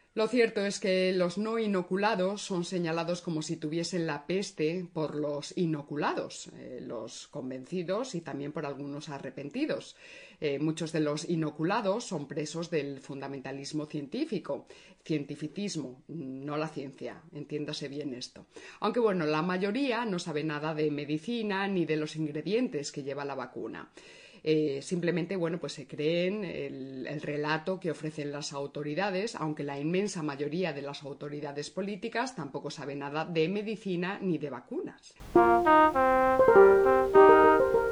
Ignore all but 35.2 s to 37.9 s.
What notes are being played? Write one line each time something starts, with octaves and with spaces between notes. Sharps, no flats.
A#3 F4
D#4
C4
C5
A#4
G3 G4
C4
D#4 G4
A#4
A#4
C5
A#4